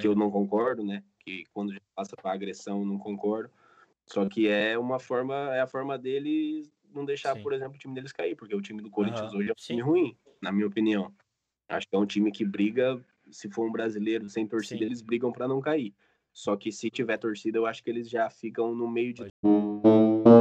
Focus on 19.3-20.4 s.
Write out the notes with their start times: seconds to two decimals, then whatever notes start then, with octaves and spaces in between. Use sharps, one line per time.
19.44 G#2
19.84 A2
20.25 A#2